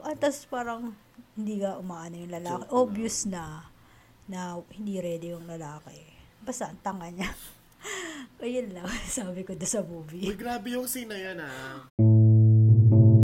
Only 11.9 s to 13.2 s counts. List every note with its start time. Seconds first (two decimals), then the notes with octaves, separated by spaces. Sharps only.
11.99 A2
12.68 G2 B2
12.91 A2 C3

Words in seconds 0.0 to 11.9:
At tapos parang hindi ka umaano yung lalaki. Joke Obvious na na hindi ready yung lalaki. Basta ang tanga niya. O yun lang, sabi ko doon sa movie. Uy, grabe yung scene na yan ah.